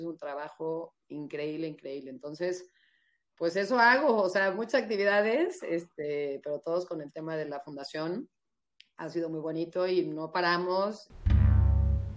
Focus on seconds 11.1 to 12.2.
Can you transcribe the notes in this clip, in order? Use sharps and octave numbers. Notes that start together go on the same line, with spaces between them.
C#2 G2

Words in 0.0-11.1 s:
es un trabajo increíble, increíble. Entonces, pues eso hago, o sea, muchas actividades, este, pero todos con el tema de la fundación. Ha sido muy bonito y no paramos